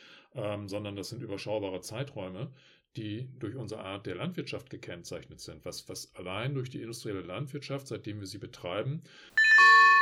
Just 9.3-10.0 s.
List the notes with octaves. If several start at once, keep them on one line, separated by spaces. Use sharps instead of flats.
A6
D#7
A6
C#6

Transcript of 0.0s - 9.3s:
ähm, sondern das sind überschaubare Zeiträume, die durch unsere Art der Landwirtschaft gekennzeichnet sind. Was, was allein durch die industrielle Landwirtschaft, seitdem wir sie betreiben,